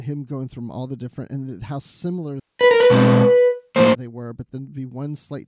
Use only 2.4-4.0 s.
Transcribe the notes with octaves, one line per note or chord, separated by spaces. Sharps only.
B4
A#4
B4
B2 G#3 C4
A2 F3 A#3 C5